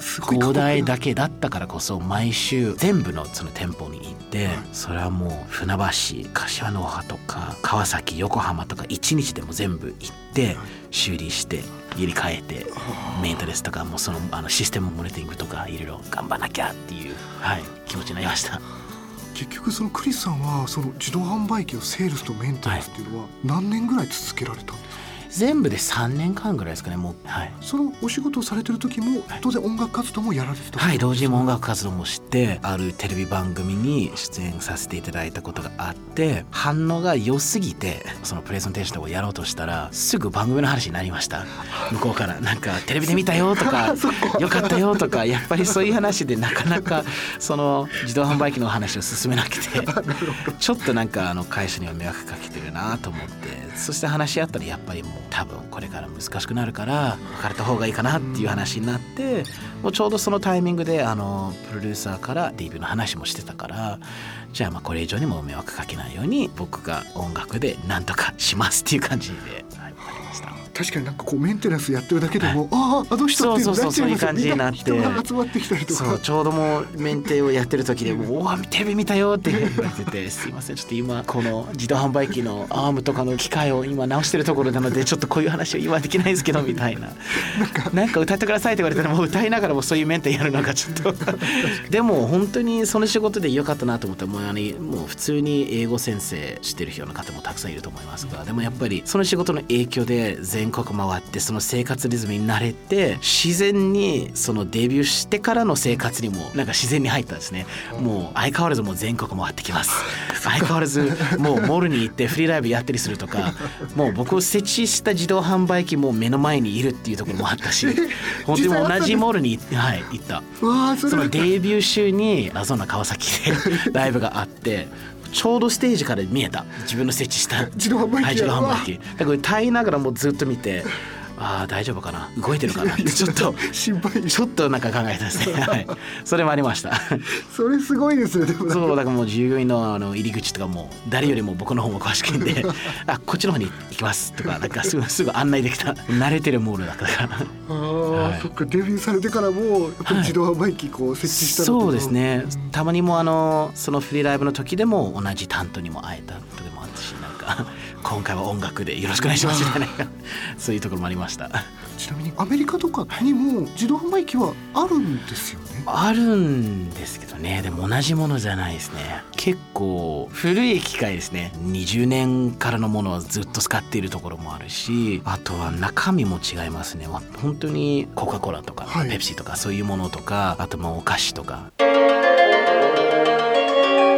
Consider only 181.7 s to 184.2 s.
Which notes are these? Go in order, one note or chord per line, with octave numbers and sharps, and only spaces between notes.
A#3 C#4
A#3
A#3
C4 F4
F4
G#3
A#3
F3 A#3
C#3 A#3
D#3
A#3
D#3 A#3
A#3
A#3
C#4 C#5
C#5
C#4
G4
G#5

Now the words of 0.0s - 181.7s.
すごい過酷な広大だけだったからこそ毎週全部のその店舗に行って、それはもう船橋柏の葉とか川崎横浜とか一日でも全部行って修理して家に帰ってメンテレスとかもそのあのシステムモニタリングとかいろいろ頑張らなきゃっていう、はい、気持ちになりました。結局そのクリスさんはその自動販売機のセールスとメンテナンスっていうのは何年ぐらい続けられたんですか？全部で3年間ぐらいですかねもう。はい。そのお仕事をされてる時も当然音楽活動もやられてた？はい、同時に音楽活動もしってあるテレビ番組に出演させていただいたことがあって反応が良すぎてそのプレゼンテーションをやろうとしたらすぐ番組の話になりました。向こうから。なんかテレビで見たよとかよかったよとかやっぱりそういう話でなかなかその自動販売機の話を進めなくてちょっとなんかあの会社には迷惑かけてるなと思ってそして話し合ったらやっぱりもう多分これから難しくなるから別れた方がいいかなっていう話になってもうちょうどそのタイミングであのプロデューサーからデビューの話もしてたからじゃあまあこれ以上にも迷惑かけないように僕が音楽で何とかしますっていう感じで、確かになんかこうメンテナンスやってるだけでも、あああの人っていうそういう感じになって。人が集まってきたりとか。ちょうどもうメンテをやってる時でもう「おおテレビ見たよ」って言ってて「すいません。ちょっと今この自動販売機のアームとかの機械を今直してるところなのでちょっとこういう話は今できないですけど」みたいな。なんか歌ってくださいって言われたらもう歌いながらもそういうメンテやるのがちょっと。でも本当にその仕事で良かったなと思ったらもうあのもう普通に英語先生してるような方もたくさんいると思いますがでもやっぱりその仕事の影響で全国回ってその生活リズムに慣れて自然にそのデビューしてからの生活にもなんか自然に入ったんですね。もう相変わらずもう全国回ってきます。相変わらずもうモールに行ってフリーライブやったりするとかもう僕を設置した自動販売機も目の前にいるっていうところもあったし本当に同じモールに、はい、行った。そのデビュー週に謎な川崎でライブがあってちょうどステージから見えた。自分の設置した自動販売機、だから歌いながらもずっと見てああ大丈夫かな？動いてるかな？ちょっと心配。ちょっとなんか考えたですねはい。それもありました。それすごいですねそうだからもう従業員のあの入り口とかも誰よりも僕の方も詳しくんであこっちの方に行きますとかなんかすぐすぐ案内できた。慣れてるモールだったから。ああ、はい、そっかデビューされてからも自動販売機こう設置した、はい、そうですね。たまにもあのそのフリーライブの時でも同じ担当にも会えた時もあったしなんか今回は音楽でよろしくお願いしますみたいなそういうところもありましたちなみにアメリカとかにも自動販売機はあるんですよね？あるんですけどね。でも同じものじゃないですね。結構古い機械ですね。20年からのものはずっと使っているところもあるしあとは中身も違いますね。本当にコカ・コーラとか、はい、ペプシとかそういうものとかあとまあお菓子とか。